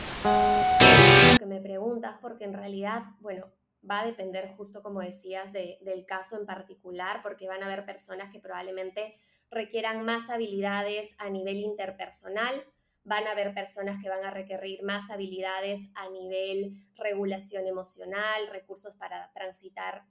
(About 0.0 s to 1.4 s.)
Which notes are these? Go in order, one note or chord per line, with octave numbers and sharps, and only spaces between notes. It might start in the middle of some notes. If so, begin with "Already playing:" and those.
G#3 F#5
C2 F#2 B2 G3 B3 A#4 E6
C2 F4 G4 G#4 C#5
E2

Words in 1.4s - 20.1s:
que me preguntas, porque en realidad, bueno, va a depender justo como decías del caso en particular, porque van a haber personas que probablemente requieran más habilidades a nivel interpersonal, van a haber personas que van a requerir más habilidades a nivel regulación emocional, recursos para transitar